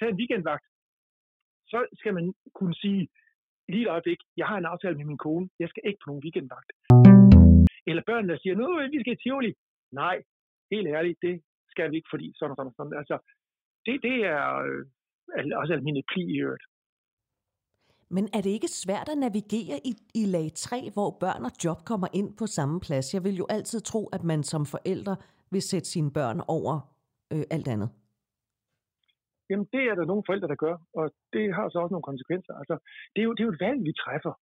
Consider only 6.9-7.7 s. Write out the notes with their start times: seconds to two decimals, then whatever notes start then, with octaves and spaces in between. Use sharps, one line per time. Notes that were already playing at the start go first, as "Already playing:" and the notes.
Already playing: B2
7.05 G3
7.32 E2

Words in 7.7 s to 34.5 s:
Eller børnene, der siger, nu øh, vi skal i Tivoli. Nej, helt ærligt, det skal vi ikke, fordi sådan og sådan og sådan. Altså, det, det er øh, også almindelig pli i øvrigt. Men er det ikke svært at navigere i, i lag 3, hvor børn og job kommer ind på samme plads? Jeg vil jo altid tro, at man som forældre vil sætte sine børn over øh, alt andet. Jamen, det er der nogle forældre, der gør, og det har så også nogle konsekvenser. Altså, det er jo, det er jo et valg, vi træffer,